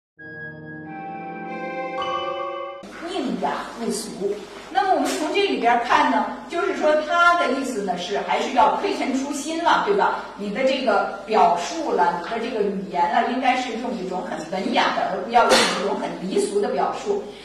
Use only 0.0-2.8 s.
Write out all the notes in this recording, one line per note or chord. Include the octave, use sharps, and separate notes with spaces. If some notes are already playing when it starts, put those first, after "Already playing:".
F2 A#2 D#3 G#6
G2 E3 F3 A3 G5
C5
F4 F#4 C#5 C#6 D6 F#7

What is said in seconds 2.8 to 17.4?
宁雅勿俗。那么我们从这里边看呢，就是说他的意思呢是还是要推陈出新了，对吧？你的这个表述了，你的这个语言了，应该是用一种很文雅的，而不要用一种很离俗的表述。